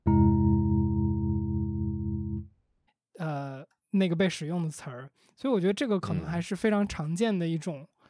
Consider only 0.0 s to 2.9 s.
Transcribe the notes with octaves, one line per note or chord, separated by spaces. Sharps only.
E2 G2 C3 G#3 E4 A#5